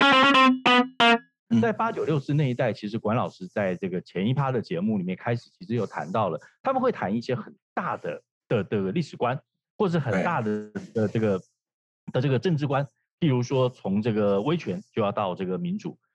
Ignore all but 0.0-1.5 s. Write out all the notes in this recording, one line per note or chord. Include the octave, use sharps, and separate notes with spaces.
C#4
C4
C#4
C4
B3
A#3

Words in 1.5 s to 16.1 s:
在八九六四那一代，其实管老师在这个前一趴的节目里面开始，其实有谈到了，他们会谈一些很大的的的历史观，或是很大的的这个的这个政治观，譬如说从这个威权就要到这个民主，